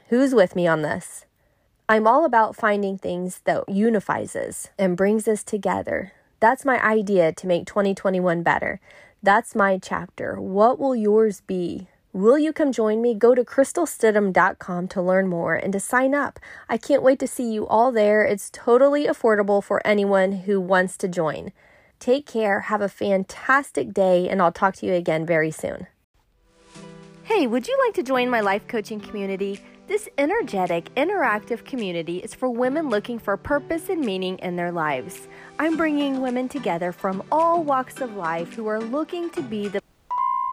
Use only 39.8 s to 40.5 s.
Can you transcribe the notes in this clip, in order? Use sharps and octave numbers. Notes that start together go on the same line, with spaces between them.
B5
C6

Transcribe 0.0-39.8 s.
Who's with me on this? I'm all about finding things that unifies us and brings us together. That's my idea to make 2021 better. That's my chapter. What will yours be? Will you come join me? Go to crystalstidham.com to learn more and to sign up. I can't wait to see you all there. It's totally affordable for anyone who wants to join. Take care, have a fantastic day, and I'll talk to you again very soon. Hey, would you like to join my life coaching community? This energetic, interactive community is for women looking for purpose and meaning in their lives. I'm bringing women together from all walks of life who are looking to be the